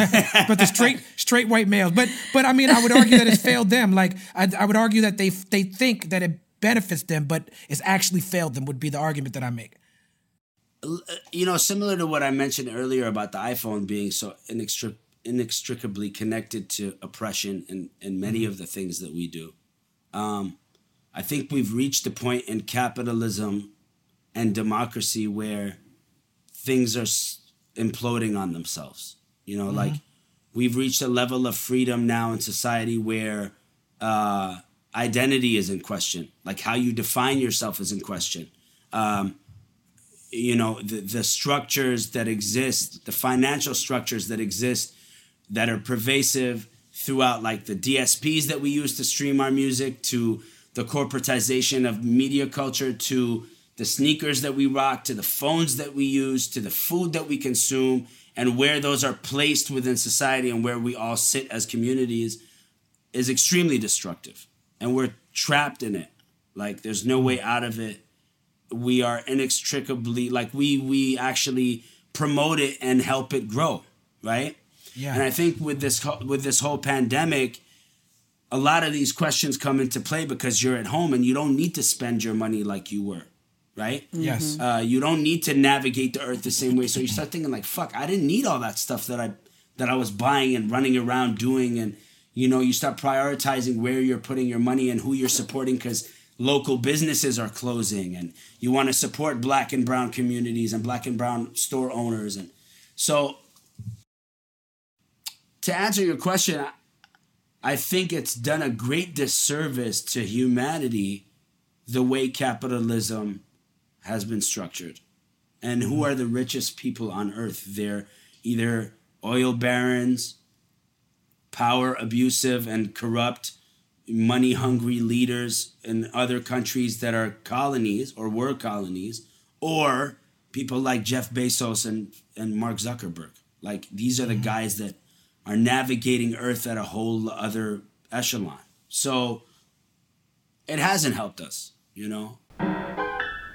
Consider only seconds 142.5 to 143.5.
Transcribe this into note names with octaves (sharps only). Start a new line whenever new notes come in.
B1 E2 D#3 F#3 G3
G#4 B4 G5 C6 G6
E6 F#6 G#6 A6 F#7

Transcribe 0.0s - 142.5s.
but the straight straight white males. But but I mean, I would argue that it's failed them. Like I, I would argue that they they think that it benefits them, but it's actually failed them. Would be the argument that I make. you know, similar to what I mentioned earlier about the iPhone being so inextric- inextricably connected to oppression and, and many of the things that we do. Um, I think we've reached a point in capitalism and democracy where things are imploding on themselves. You know, like we've reached a level of freedom now in society where uh, identity is in question, like how you define yourself is in question. Um, you know the, the structures that exist the financial structures that exist that are pervasive throughout like the dsps that we use to stream our music to the corporatization of media culture to the sneakers that we rock to the phones that we use to the food that we consume and where those are placed within society and where we all sit as communities is extremely destructive. And we're trapped in it. Like there's no way out of it. We are inextricably like we we actually promote it and help it grow right? Yeah. and i think with this with this whole pandemic a lot of these questions come into play because you're at home and you don't need to spend your money like you were right? Yes. uh, you don't need to navigate the earth the same way. So you start thinking like fuck i didn't need all that stuff that i that i was buying and running around doing. And you know you start prioritizing where you're putting your money and who you're supporting because local businesses are closing. And you want to support black and brown communities and black and brown store owners. And so to answer your question I, I think it's done a great disservice to humanity the way capitalism has been structured. And who are the richest people on earth? They're either oil barons, power abusive and corrupt, money hungry leaders in other countries that are colonies or were colonies, or people like Jeff Bezos and, and Mark Zuckerberg. Like these are the guys that are navigating Earth at a whole other echelon. So it hasn't helped us, you know.